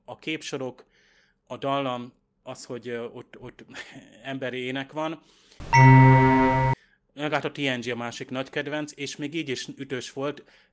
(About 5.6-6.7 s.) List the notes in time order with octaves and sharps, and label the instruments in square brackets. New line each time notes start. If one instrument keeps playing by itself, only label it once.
[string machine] C3 [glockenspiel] A#5 B6 C#7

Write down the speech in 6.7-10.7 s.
meg a TNG a másik nagy kedvenc, és még így is ütős volt,